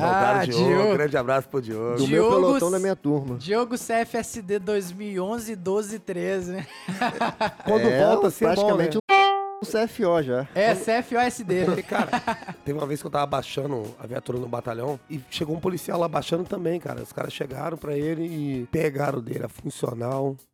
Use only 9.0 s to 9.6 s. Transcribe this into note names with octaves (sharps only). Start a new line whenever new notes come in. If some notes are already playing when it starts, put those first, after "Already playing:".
G4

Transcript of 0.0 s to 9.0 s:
Ah, Soldado Diogo. Diogo. Grande abraço pro Diogo. do meu Diogo- pelotão da minha turma. Diogo CFSD 2011, 12, 13, né? Quando é, volta, assim, é bom, praticamente né?